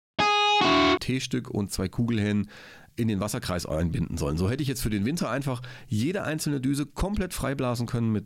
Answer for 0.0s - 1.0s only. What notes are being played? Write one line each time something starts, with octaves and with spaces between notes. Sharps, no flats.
G#4
E4 F#4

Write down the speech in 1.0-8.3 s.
T-Stück und zwei Kugelhänden in den Wasserkreis einbinden sollen. So hätte ich jetzt für den Winter einfach jede einzelne Düse komplett freiblasen können mit,